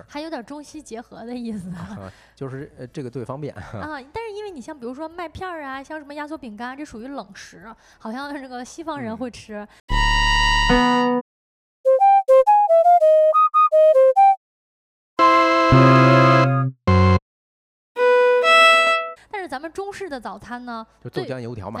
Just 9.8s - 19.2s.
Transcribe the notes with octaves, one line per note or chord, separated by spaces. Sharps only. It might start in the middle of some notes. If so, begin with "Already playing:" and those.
D1 A#5 B5
B3
C5
G5
C5
G#5
E5
F5
D#5
D#6
D#6
D#5
C5
G5
E4 C5 C6
C3 F4 C#5 D#6
F#2 C5
B4
E5